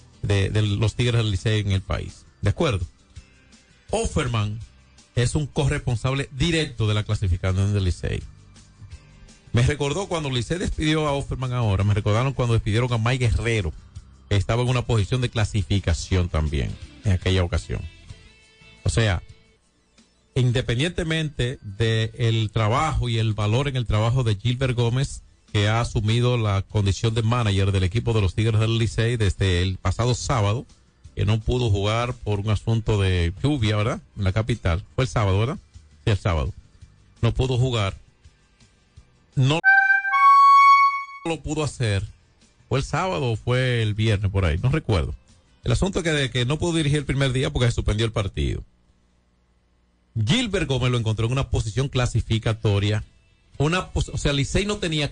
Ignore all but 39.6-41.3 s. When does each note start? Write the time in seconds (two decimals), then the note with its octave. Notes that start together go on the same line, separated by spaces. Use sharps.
39.65 G5
40.13 C#6